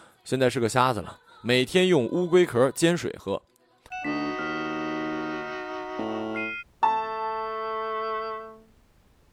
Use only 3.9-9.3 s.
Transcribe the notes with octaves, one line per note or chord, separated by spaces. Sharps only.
F#5 E7
D2 D#4 F#4 B6
D#2 F6
A2
F6 C7 D#7
A3 A5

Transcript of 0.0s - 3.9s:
现在是个瞎子了，每天用乌龟壳煎水喝。